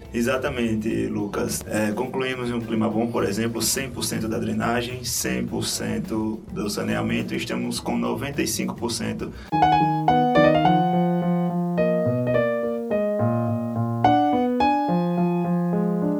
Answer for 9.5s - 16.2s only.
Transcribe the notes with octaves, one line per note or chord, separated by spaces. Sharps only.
D#3 G#5
F#5
G#5
D#3
B3 F#5
D#3 D5
D#5
F5
F3 F#5
F3
F3
F3
A#3 D#5
B2
D#5
A#3 D5
A#3
G#3 D#5
A#2
A#2
A#2
D4 F#5
B3
D4 G#5
F3
F3
F3
G#3
D4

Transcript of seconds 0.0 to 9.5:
Exatamente, Lucas. É, concluímos em um clima bom, por exemplo, 100% da drenagem, 100% do saneamento estamos com 95%